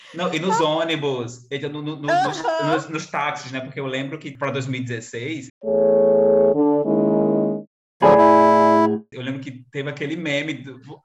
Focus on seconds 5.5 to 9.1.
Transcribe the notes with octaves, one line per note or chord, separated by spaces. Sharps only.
E2 A3 G#4 C#5
D3
D#3 G#3 A#3 C#4 D#4 E4
A2 D3 F3 F#3 G#4 D5 G#5 B5
E4